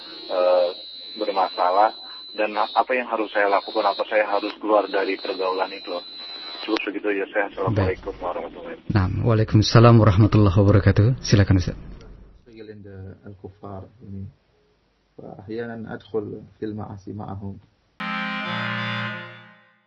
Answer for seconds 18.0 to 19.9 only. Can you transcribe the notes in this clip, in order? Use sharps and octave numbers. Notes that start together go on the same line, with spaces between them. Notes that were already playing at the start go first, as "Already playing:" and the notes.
Already playing: F3 G#3 C4
A#2 F3 G#3 F5
F5